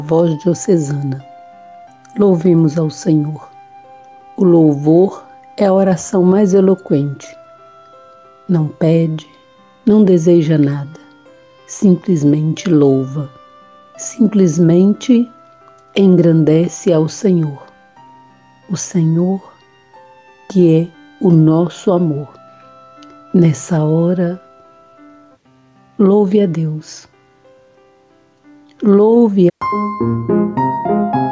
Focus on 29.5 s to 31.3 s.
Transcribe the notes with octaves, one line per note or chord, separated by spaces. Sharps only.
C6
G#3
A#2
F3 G#3
C3 A#5
F3 G#3 F5
C3 G#5